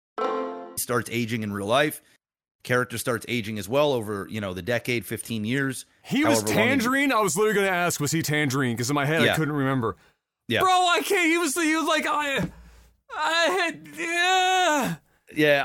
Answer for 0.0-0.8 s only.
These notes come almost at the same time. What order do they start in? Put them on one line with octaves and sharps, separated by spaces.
A3 C4 F3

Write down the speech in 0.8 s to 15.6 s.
starts aging in real life. Character starts aging as well over you know the decade, fifteen years. He was long he- Tangerine. I was literally going to ask, was he Tangerine? Because in my head, I couldn't remember. Yeah. Bro, I can't. He was. He was like, I, I had. Yeah. Yeah,